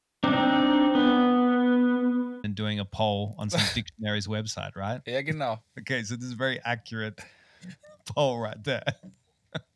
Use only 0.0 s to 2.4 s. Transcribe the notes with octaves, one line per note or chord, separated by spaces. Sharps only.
C4 D4 D#4
B3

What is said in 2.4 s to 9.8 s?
and doing a poll on some dictionary's website, right? Ja, genau. Okay, so this is very accurate poll right there.